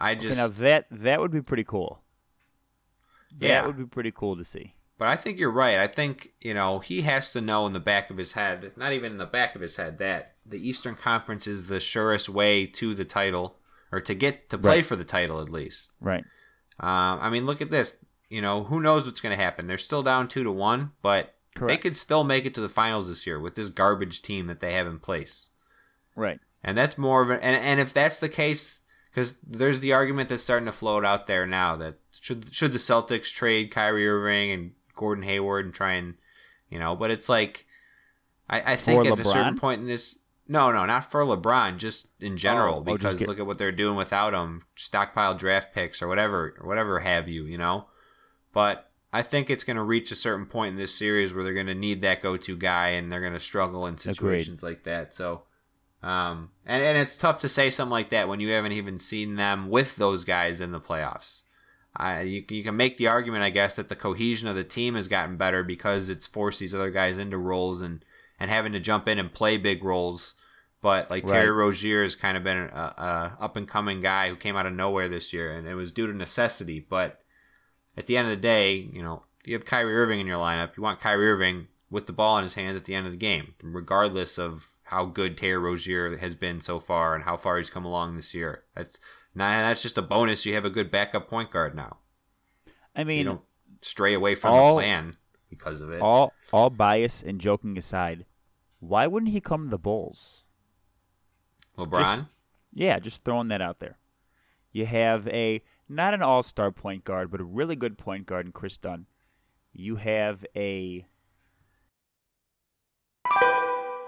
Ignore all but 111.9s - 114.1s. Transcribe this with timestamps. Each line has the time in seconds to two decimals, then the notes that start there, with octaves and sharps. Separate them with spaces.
113.25 B5
113.31 D6
113.36 G5
113.42 B4